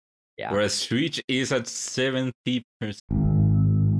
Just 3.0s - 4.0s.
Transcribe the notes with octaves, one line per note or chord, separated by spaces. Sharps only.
G#1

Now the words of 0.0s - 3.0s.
Yeah. whereas Twitch is at 70%.